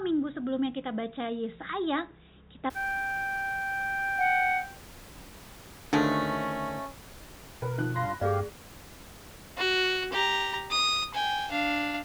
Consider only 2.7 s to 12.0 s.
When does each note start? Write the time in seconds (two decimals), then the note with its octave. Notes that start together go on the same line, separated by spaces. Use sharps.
2.76 G5
4.18 F#5
5.93 D2 D#3 F3 G#3 A3 C#4 D4
7.62 B2 A#4 B4
7.78 D#3 F3 F#6
7.96 G2 F4 B5 C6 A#6
8.21 G2 A3 G4 G#4 D5 F5
9.57 F#4
10.12 G4 A#5
10.71 D#6
11.14 G5 G#5
11.51 D4 F5